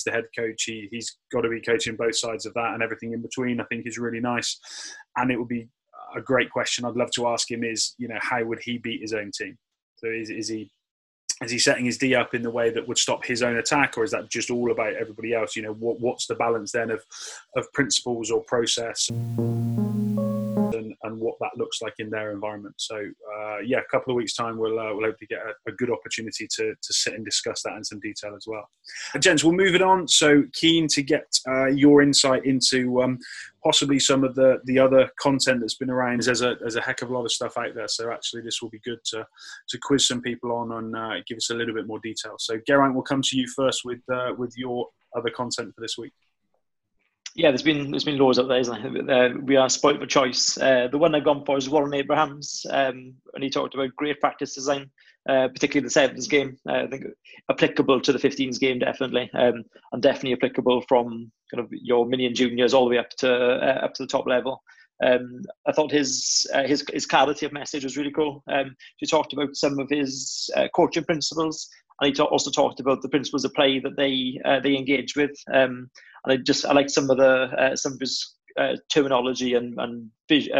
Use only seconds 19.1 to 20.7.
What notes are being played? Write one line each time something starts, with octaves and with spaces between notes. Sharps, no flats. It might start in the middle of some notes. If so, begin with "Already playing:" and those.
Already playing: A#2
A#2
G#3
C#5
G#3